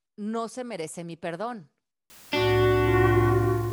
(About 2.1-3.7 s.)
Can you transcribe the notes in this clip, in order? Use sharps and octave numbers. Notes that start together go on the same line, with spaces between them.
C2 A2 D4 F#4
F4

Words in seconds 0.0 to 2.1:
no se merece mi perdón,